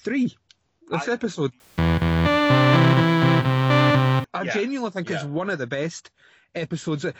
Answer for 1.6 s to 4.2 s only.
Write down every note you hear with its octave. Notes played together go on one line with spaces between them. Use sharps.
E2
E2
D4
C3
E3
E3
C3
C3
D4
C3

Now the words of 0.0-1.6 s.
three. This I- episode,